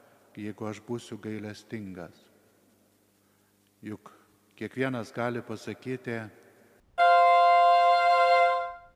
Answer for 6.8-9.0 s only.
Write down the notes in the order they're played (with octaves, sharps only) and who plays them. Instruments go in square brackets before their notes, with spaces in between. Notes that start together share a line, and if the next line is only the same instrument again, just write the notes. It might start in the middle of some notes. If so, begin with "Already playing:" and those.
[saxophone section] C5 F5